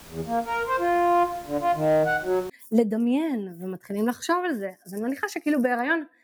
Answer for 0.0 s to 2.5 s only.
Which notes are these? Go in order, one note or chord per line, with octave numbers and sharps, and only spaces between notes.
E2
A#3
A#4
C5
F4
D3
F4
D#3
F#5
F#3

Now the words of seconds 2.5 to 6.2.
לדמיין, ומתחילים לחשוב על זה, אז אני מניחה שכאילו בהיריון,